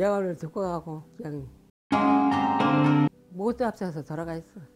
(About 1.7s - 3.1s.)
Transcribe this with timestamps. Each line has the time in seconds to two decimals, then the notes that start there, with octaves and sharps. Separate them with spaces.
1.92 F#3 G#3 A#3 C#4
2.31 C4 G4 C5 A#5
2.60 D3 A#3 C4
2.84 A4 A#4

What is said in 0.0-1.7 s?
영화원을 듣고 가고 그냥